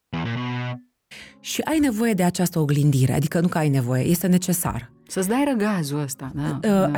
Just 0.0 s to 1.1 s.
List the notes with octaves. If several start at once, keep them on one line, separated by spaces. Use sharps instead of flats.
E2
A#2
B2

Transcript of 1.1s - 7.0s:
și ai nevoie de această oglindire, adică nu că ai nevoie, este necesar. Să-ți dai răgazul ăsta, da, uh, da.